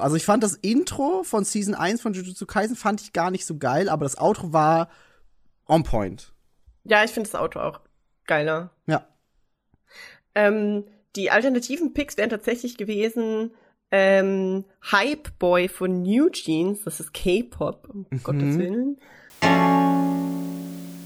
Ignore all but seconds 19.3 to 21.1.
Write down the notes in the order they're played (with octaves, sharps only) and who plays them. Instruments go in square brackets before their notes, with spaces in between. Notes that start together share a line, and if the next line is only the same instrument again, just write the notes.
[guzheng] F3 A3 C#4 D4 F#4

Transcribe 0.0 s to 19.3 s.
Also ich fand das Intro von Season 1 von Jujutsu Kaisen fand ich gar nicht so geil, aber das Outro war on point. Ja, ich finde das Auto auch geiler. Ja. Ähm, die alternativen Picks wären tatsächlich gewesen ähm, Hype Boy von New Jeans, das ist K-Pop, um Gottes Willen.